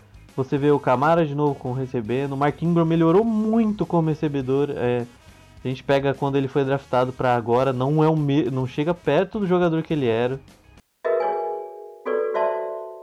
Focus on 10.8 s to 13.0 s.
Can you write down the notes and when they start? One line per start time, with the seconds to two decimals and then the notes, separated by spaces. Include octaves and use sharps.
11.05 F#4 G#4 A#4 B4 D#5 E5
11.20 G#4 C#5 G#5
12.06 F#4 G4 A4 B4 C#5 D5
12.34 F#4 C5 D5 E5 A5 C6